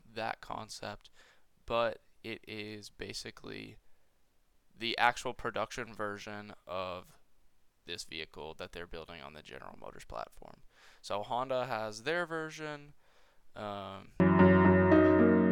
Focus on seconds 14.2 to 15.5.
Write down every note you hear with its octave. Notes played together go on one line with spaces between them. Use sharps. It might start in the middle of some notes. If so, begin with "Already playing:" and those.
Already playing: F#2 E3
F#2
F#2
D#4
A#3